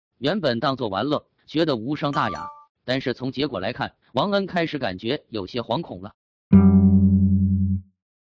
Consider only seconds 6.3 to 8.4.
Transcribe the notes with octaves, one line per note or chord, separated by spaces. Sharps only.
F#2 G3